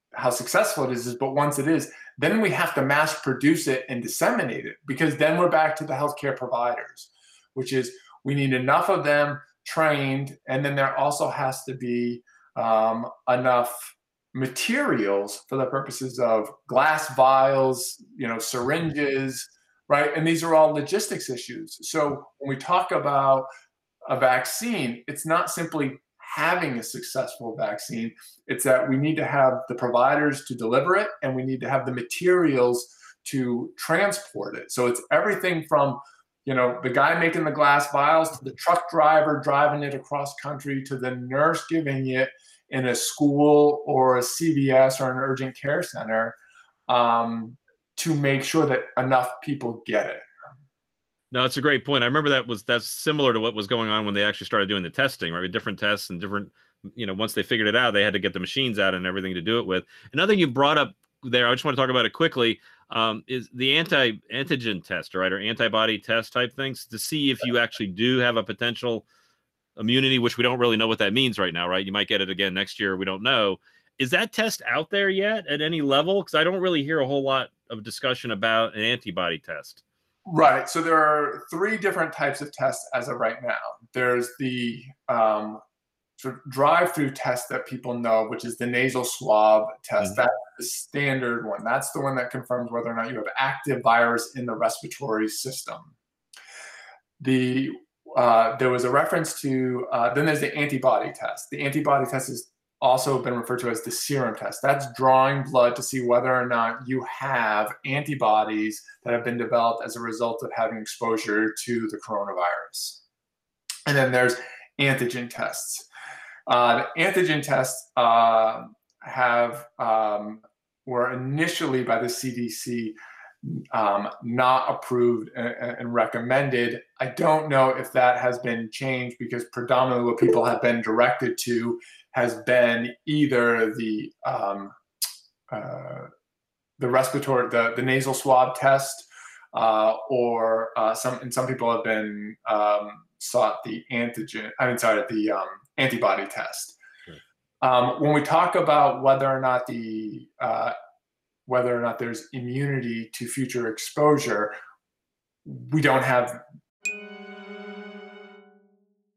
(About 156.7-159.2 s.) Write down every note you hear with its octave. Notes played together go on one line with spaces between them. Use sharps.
G3 G#3 F#5 D#7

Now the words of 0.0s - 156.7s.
how successful it is, but once it is, then we have to mass produce it and disseminate it because then we're back to the healthcare providers, which is we need enough of them trained, and then there also has to be um, enough materials for the purposes of glass vials, you know, syringes, right? And these are all logistics issues. So when we talk about a vaccine, it's not simply having a successful vaccine, it's that we need to have the providers to deliver it and we need to have the materials to transport it. So it's everything from you know, the guy making the glass vials to the truck driver driving it across country to the nurse giving it in a school or a CVS or an urgent care center um, to make sure that enough people get it. No, it's a great point. I remember that was that's similar to what was going on when they actually started doing the testing, right? With different tests and different, you know, once they figured it out, they had to get the machines out and everything to do it with. Another thing you brought up there, I just want to talk about it quickly, um, is the anti antigen test, right, or antibody test type things to see if you actually do have a potential immunity, which we don't really know what that means right now, right? You might get it again next year. We don't know. Is that test out there yet at any level? Because I don't really hear a whole lot of discussion about an antibody test. Right. So there are three different types of tests as of right now. There's the um, sort of drive-through test that people know, which is the nasal swab test. Mm-hmm. That's the standard one. That's the one that confirms whether or not you have active virus in the respiratory system. The uh, there was a reference to uh, then there's the antibody test. The antibody test is also been referred to as the serum test. That's drawing blood to see whether or not you have antibodies that have been developed as a result of having exposure to the coronavirus. And then there's antigen tests. Uh, the antigen tests uh, have um, were initially by the CDC um, not approved and, and, recommended. I don't know if that has been changed because predominantly what people have been directed to has been either the um, uh, the respiratory, the, the nasal swab test, uh, or uh, some and some people have been um, sought the antigen. I mean, sorry, the um, antibody test. Um, when we talk about whether or not the uh, whether or not there's immunity to future exposure, we don't have